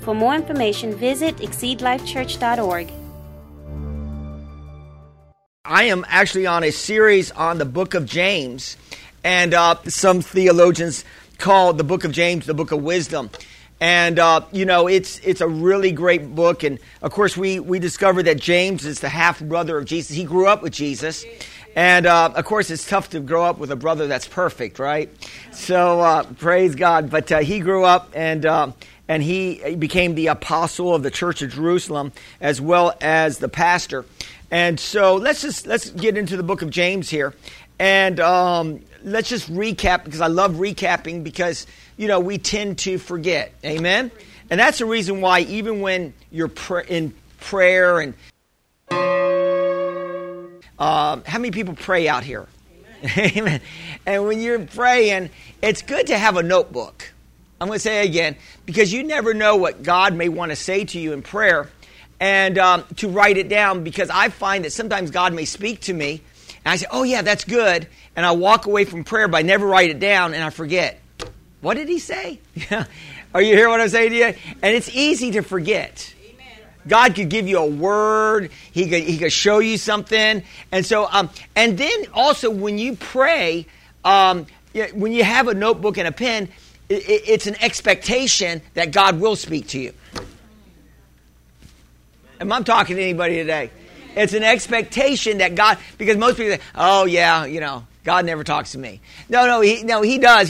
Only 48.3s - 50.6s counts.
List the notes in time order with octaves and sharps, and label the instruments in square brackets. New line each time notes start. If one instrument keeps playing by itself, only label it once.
[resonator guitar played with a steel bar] F3 [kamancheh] C#5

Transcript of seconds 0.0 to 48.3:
For more information, visit exceedlifechurch.org. I am actually on a series on the book of James, and uh, some theologians call the book of James the book of wisdom. And uh, you know, it's it's a really great book. And of course, we we discovered that James is the half brother of Jesus. He grew up with Jesus, and uh, of course, it's tough to grow up with a brother that's perfect, right? So uh, praise God. But uh, he grew up and. Uh, and he became the apostle of the church of Jerusalem as well as the pastor. And so let's just let's get into the book of James here, and um, let's just recap because I love recapping because you know we tend to forget. Amen. And that's the reason why even when you're pr- in prayer and